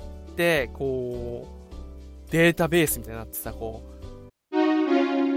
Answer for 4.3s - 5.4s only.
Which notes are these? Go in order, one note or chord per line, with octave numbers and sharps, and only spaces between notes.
D#4 F#4
C#4 F4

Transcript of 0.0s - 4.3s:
て、こう、データベースみたいになってさ、こ